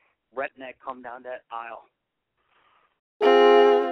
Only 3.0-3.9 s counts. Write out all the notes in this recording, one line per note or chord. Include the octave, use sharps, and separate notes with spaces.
C4 F4 G#4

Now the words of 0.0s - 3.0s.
redneck come down that aisle.